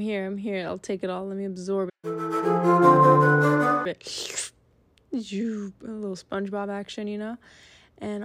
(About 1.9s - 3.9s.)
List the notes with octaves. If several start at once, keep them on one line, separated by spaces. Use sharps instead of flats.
E3 A4
A4
A4
F3 G#4
F4
D3 C4
C4
B4
D4
B3